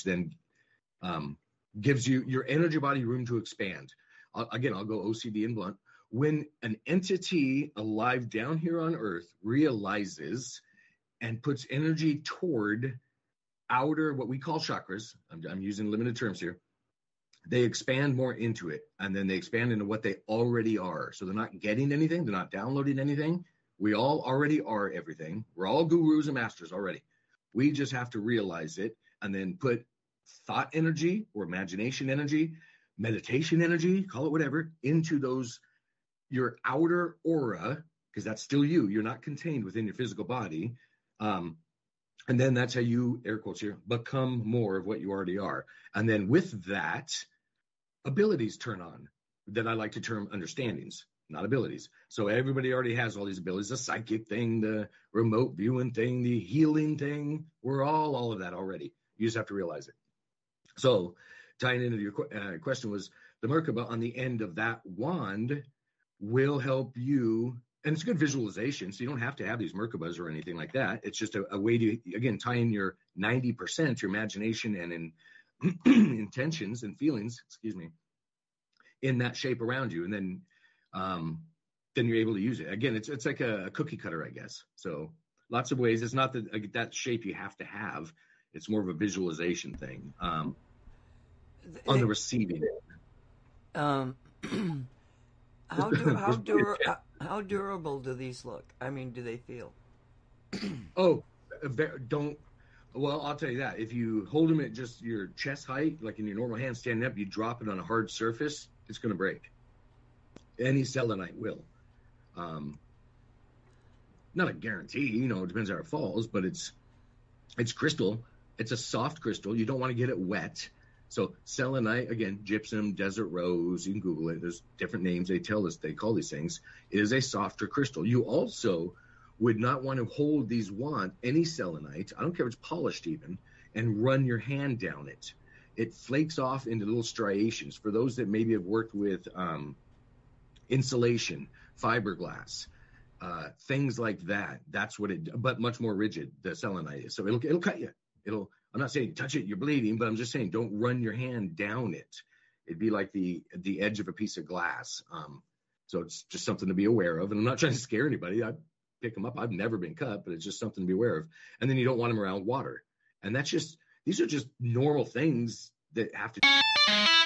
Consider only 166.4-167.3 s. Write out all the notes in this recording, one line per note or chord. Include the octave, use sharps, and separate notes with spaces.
C#4
A5
D5
G#3
E4